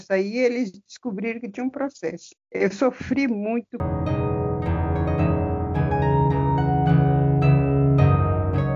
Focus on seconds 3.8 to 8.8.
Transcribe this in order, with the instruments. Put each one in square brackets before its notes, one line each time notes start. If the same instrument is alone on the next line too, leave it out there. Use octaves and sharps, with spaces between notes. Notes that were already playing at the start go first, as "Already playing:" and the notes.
Already playing: [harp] F#1 E2 B2 G#3 D#4 C#5
F#1 E2 B2 G#3 D#4 D#5
F#1 E2 B2 G#3 D#4
C#5
D#5
F#1 E2 B2 G#3 D#4 E5
C#2 C#3 E3 G#5
G#5
A#5
C#2 C#3 E3 A#5
F#5
C#2 C#3 E3 F#5
C#2 C#3 E3 E5
G#1 F#2 C#3 F#3 C#4 D#5
C#3 F#3 C#4 C#5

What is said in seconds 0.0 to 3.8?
sair, eles descobriram que tinha um processo. Eu sofri muito